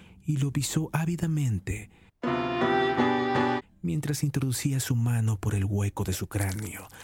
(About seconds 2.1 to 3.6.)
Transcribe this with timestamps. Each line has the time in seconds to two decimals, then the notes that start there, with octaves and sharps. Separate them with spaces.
2.23 D2 C3 F3 B3 F4
2.61 D2 C3 F3 B3 G4
2.97 B2 B3 D4 G4 G#4
3.35 B2 B3 D4 G#4